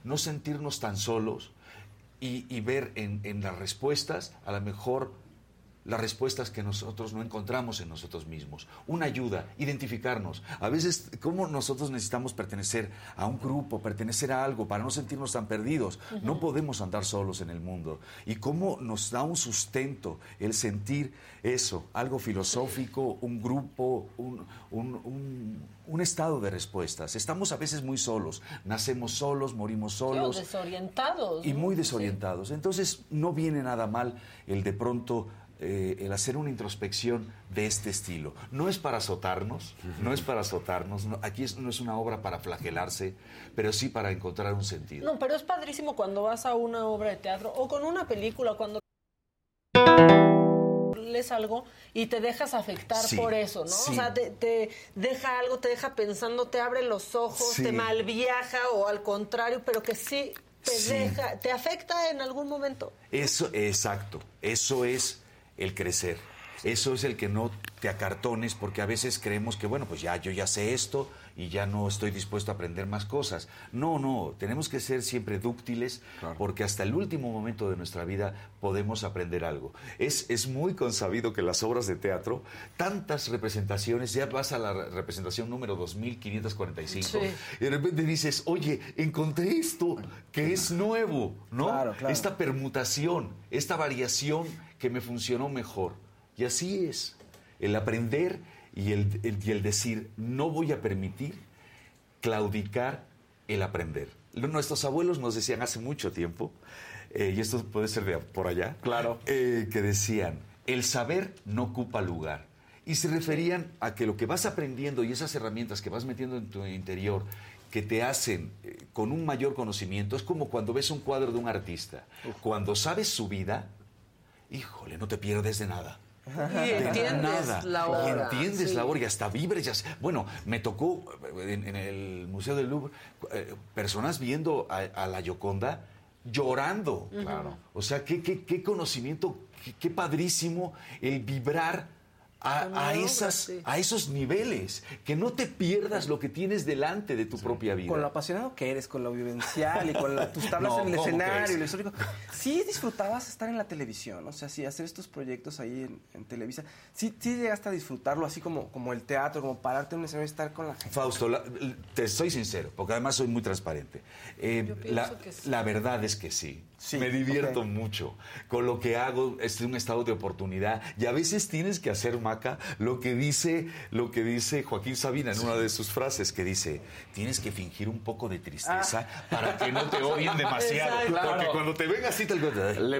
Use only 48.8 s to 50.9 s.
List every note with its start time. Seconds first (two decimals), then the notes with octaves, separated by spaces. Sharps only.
49.75 B3
49.86 E4
49.98 E3
50.09 G3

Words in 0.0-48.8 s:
no sentirnos tan solos y, ver en, en las respuestas, a lo mejor las respuestas que nosotros no encontramos en nosotros mismos. Una ayuda, identificarnos. A veces, ¿cómo nosotros necesitamos pertenecer a un grupo, pertenecer a algo para no sentirnos tan perdidos? No podemos andar solos en el mundo. ¿Y cómo nos da un sustento el sentir eso? Algo filosófico, un grupo, un, un- un- un estado de respuestas. Estamos a veces muy solos. Nacemos solos, morimos solos desorientados. y muy desorientados. Entonces no viene nada mal el de pronto eh, el hacer una introspección de este estilo. No es para azotarnos, no es para azotarnos, no- aquí es- no es una obra para flagelarse, pero sí para encontrar un sentido. No, pero es padrísimo cuando vas a una obra de teatro o con una película, cuando